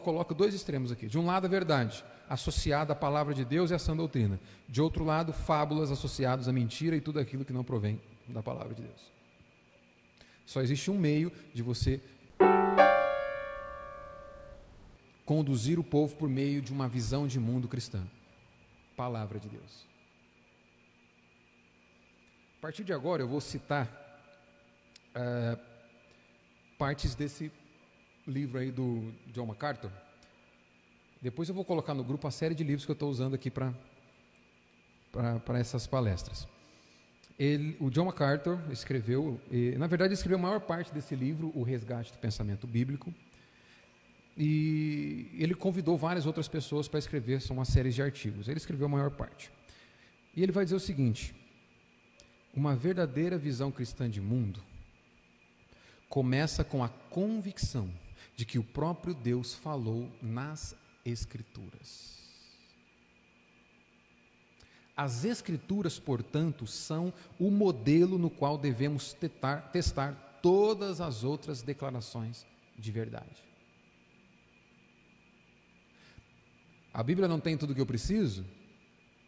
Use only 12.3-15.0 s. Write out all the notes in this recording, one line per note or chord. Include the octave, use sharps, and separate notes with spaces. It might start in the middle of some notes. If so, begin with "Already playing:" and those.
G3 F#4 G4 A4
C#5 D5 F5 G5